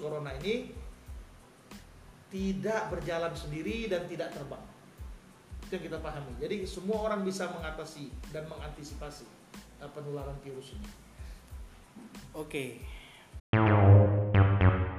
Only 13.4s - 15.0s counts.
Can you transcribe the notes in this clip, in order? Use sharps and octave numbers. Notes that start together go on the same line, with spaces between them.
A2
G#2
G2
G#2
G2
F#2